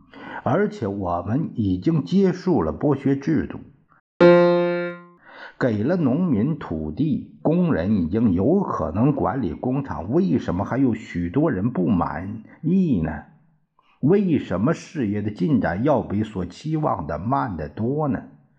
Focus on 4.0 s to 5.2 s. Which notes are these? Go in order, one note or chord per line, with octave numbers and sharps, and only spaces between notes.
F3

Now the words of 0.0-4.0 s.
而且我们已经结束了剥削制度。